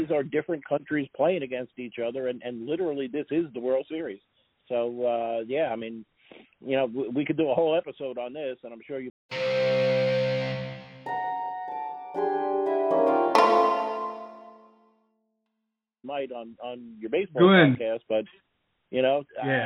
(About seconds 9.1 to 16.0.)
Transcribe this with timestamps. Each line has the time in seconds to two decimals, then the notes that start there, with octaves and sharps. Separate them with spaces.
9.32 C2 C3 C5
11.06 F#5 A#5
11.68 A5 D6
12.14 D4 G4 G#4 C6
12.66 E4 D#5 E5 F#5
12.91 A#3 C#4 D#4 D#5
13.06 F4 F5 G5
13.35 A3 F4